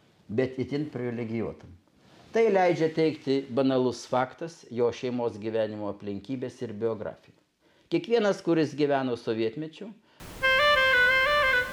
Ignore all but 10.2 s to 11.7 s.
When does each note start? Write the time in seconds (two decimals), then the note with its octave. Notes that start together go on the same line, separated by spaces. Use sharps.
10.43 C5
10.59 D5
10.76 C5
10.93 B4
11.09 C5
11.26 D5
11.43 C5
11.52 B4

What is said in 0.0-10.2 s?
bet itin privilegijuotam. Tai leidžia teikti banalus faktas jo šeimos gyvenimo aplinkybės ir biografija. Kiekvienas, kuris gyveno sovietmečiu,